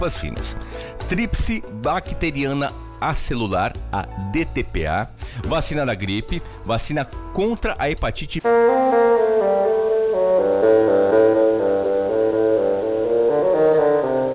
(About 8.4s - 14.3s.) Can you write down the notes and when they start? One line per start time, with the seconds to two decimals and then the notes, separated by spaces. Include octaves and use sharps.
8.44 A#3
8.69 C4
8.92 A#3
9.17 A3
9.41 G3
9.65 A3
9.89 A3
10.13 F#3
10.39 G2
10.62 A2
10.87 G2
11.12 A2
11.35 A2
11.59 G2
11.85 G2
12.08 A2
12.32 A2
12.57 G2
12.82 A2
13.05 A#2
13.29 D3
13.43 F#3
13.54 D#3
13.74 D#3
13.78 D3
14.03 C3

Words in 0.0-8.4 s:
vacinas: Tríplice bacteriana acelular, a DTPA, vacina da gripe, vacina contra a hepatite